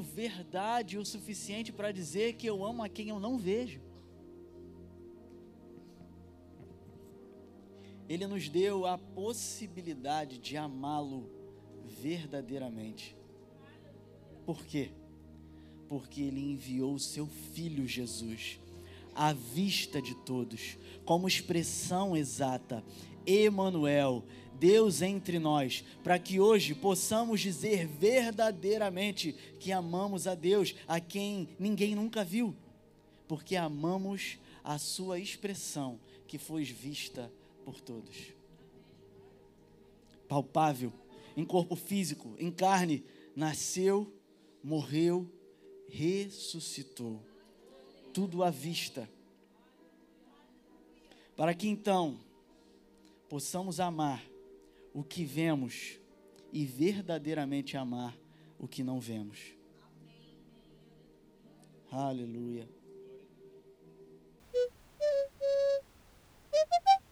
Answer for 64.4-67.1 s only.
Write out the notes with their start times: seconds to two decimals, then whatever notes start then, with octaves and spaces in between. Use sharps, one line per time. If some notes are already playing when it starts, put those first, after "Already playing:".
64.54 B4
65.01 D5
65.12 C#5
65.41 C#5
66.53 D5
66.57 D#5
66.71 F5
66.86 G5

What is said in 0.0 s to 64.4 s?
verdade o suficiente para dizer que eu amo a quem eu não vejo. Ele nos deu a possibilidade de amá-lo verdadeiramente. Por quê? Porque ele enviou o seu filho Jesus à vista de todos, como expressão exata, Emanuel, Deus entre nós, para que hoje possamos dizer verdadeiramente que amamos a Deus, a quem ninguém nunca viu, porque amamos a sua expressão que foi vista por todos. Palpável, em corpo físico, em carne, nasceu, morreu, ressuscitou. Tudo à vista. Para que então possamos amar o que vemos e verdadeiramente amar o que não vemos. Aleluia.